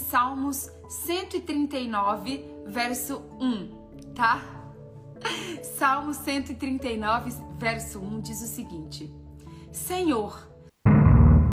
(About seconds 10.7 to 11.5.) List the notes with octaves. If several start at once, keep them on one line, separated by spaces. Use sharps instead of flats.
D1 A2 D3 G#3
A#1 D#2